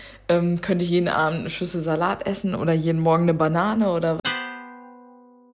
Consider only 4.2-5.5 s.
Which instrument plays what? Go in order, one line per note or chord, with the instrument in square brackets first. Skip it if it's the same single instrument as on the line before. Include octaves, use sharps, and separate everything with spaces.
[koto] B3 G4 B4 C5 F#5 A5